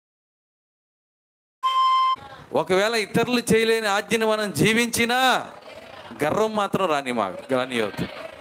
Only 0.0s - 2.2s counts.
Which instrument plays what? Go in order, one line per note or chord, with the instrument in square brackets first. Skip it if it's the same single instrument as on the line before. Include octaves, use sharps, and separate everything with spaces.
[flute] C6